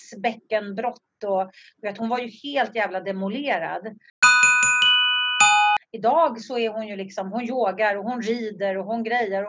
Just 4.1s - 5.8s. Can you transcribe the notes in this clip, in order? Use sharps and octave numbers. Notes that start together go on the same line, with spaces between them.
B5 D#6 F#6 D#7
D#7
D#7
F#7
G#5 D#6 F#6 D#7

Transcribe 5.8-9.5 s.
Idag så är hon ju liksom, hon yogar och hon rider och hon grejer och